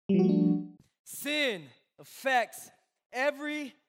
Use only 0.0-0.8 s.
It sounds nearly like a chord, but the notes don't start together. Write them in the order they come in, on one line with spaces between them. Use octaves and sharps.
G3 F3 F#4 A3 D4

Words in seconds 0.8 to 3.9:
Sin affects every